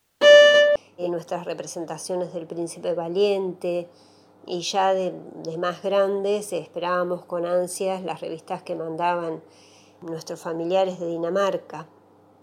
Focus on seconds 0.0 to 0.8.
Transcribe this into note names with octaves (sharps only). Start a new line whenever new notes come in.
D5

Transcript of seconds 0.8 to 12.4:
en nuestras representaciones del Príncipe Valiente, y ya de, más grandes esperábamos con ansias las revistas que mandaban nuestros familiares de Dinamarca.